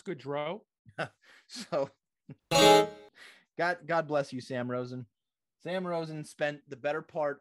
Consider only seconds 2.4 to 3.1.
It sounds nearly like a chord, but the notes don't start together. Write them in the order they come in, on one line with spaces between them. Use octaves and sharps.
E3 C#4 D#4 G#3 A4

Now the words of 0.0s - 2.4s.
Goudreau? so